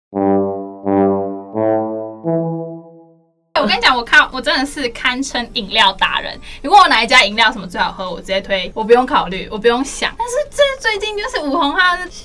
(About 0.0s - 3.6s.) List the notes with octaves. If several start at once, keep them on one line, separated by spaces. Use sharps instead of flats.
G2
G2
A2
E3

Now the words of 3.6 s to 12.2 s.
我跟你讲，我看，我真的是堪称饮料达人。你问我哪一家饮料什么最好喝，我直接推，我不用考虑，我不用想。但是这最近就是五红哈，